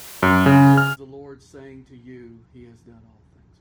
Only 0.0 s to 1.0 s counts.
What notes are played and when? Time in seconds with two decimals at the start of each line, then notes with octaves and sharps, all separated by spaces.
0.23 F#2
0.46 C#3
0.78 F6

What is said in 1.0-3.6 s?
the Lord saying to you, He has done all things